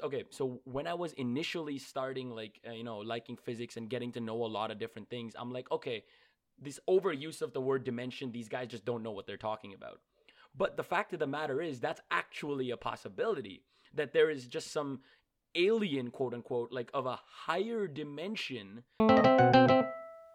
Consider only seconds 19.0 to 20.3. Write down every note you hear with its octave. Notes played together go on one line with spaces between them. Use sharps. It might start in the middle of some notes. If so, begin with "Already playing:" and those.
Already playing: A3
C4 E5
D#5
C4 E5
B2 F#5
C4 G5
C4 E5